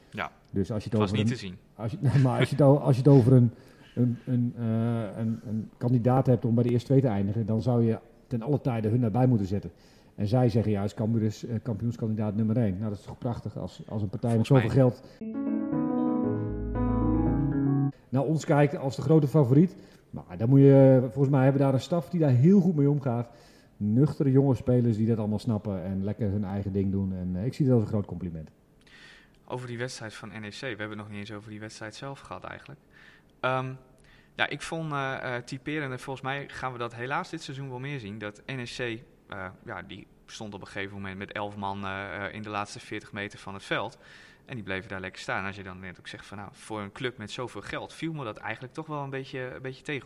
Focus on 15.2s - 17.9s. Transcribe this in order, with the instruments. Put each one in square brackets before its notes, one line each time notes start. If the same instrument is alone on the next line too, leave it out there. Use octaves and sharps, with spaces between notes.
[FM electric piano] A3
[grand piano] C#4
[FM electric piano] A3 [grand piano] D#4
[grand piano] C#4
[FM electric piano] D#3 [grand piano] B3
[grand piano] B3
[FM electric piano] D#4
[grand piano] A3
[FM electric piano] A2 [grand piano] G#3
[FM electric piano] A1
[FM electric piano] A1 [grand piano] B3
[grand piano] A3
[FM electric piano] A1 [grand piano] D#3
[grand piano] E3
[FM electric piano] C#3 [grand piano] D#4
[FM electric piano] C#3
[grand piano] F#4